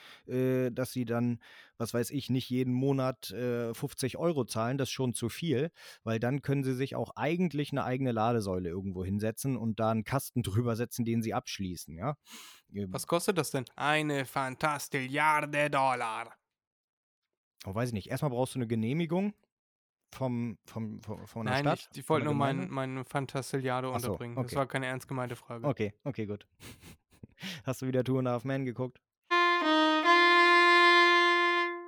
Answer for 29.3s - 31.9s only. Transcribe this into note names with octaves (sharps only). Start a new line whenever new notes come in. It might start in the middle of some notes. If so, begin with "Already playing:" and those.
Already playing: F4
D#4
F4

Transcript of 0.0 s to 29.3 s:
äh, dass sie dann, was weiß ich, nicht jeden Monat äh, 50 Euro zahlen. Das ist schon zu viel, weil dann können sie sich auch eigentlich eine eigene Ladesäule irgendwo hinsetzen und da einen Kasten drüber setzen, den sie abschließen. Ja? Ähm, Was kostet das denn? Eine Fantastilliarde Dollar. Oh, weiß ich nicht. Erstmal brauchst du eine Genehmigung vom, vom, vom, von der Nein, Stadt. ich, ich wollte nur mein, Gemeinde? mein Fantastilliardo Ach so, unterbringen. Das okay. war keine ernst gemeinte Frage. Okay, okay, gut. Hast du wieder Two and a Half Man geguckt?